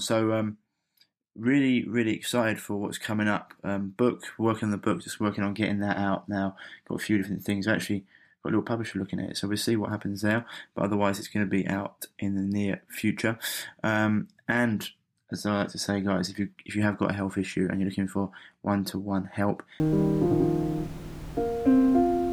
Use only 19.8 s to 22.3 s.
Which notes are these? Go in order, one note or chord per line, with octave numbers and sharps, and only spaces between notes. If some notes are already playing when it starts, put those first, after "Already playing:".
Already playing: D#3
G3
F3
D#3
F3
A#3
C4
F4